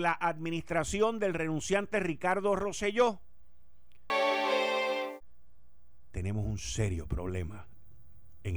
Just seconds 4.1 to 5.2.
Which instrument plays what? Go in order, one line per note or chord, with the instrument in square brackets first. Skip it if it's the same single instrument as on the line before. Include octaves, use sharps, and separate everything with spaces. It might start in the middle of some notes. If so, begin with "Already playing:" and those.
Already playing: [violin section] A3 D4 G4 C#5
C5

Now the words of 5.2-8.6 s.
Tenemos un serio problema en